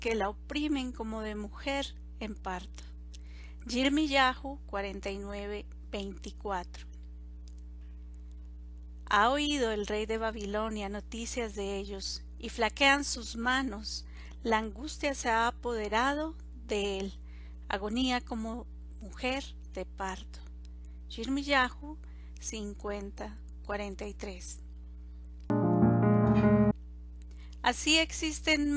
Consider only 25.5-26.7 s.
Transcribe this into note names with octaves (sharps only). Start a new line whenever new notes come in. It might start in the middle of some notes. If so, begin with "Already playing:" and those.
Already playing: A#2 G#3 D4
F3
A#2
G#3
D2
G#3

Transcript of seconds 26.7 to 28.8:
Así existen